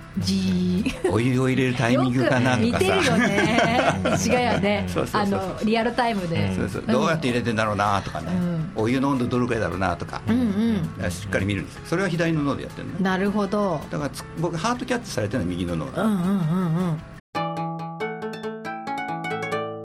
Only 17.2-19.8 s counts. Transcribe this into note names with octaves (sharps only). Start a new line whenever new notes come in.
E3 D5
E3
E3
A3 F#5
A3
A5
A3
E4 G5
C#4
F#5
E3
F#5
A2 E5
C#5
A2 D5